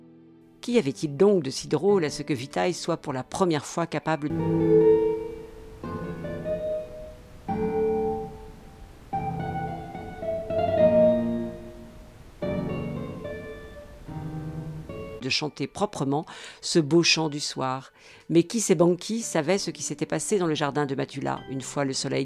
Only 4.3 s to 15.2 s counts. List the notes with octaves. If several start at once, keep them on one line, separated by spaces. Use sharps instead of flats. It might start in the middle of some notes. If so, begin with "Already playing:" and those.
Already playing: G2 E3 G3 B3
A#4
A4
A#4
E2 C#3 F3 B3 C5
C#5
D5
D#5
F2 D3 F#3 A3 G5
E2 C3 G5
F#5
F5
F#5
E5
E5
F5
E5
A#2 F3 A#3 D#5
E2 C#3 F#3 A#3 D5
C#5
C5
D5
E2 C3 D#3
C#5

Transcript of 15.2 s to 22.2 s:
de chanter proprement ce beau chant du soir? Mais qui ces banquis savaient ce qui s'était passé dans le jardin de Matula une fois le soleil